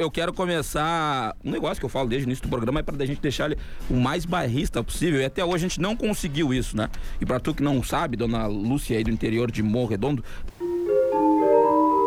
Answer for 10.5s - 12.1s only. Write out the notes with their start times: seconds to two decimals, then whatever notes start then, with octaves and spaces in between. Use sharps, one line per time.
10.60 F4
10.86 G#4 C5
11.12 D#4 A5
11.38 G4 A#4 D5
11.53 A#5
11.63 D#4 B5
11.89 G4 A#4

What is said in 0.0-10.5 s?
eu quero começar. Um negócio que eu falo desde o início do programa é pra gente deixar ele o mais bairrista possível. E até hoje a gente não conseguiu isso, né? E pra tu que não sabe, dona Lúcia aí do interior de Morro Redondo,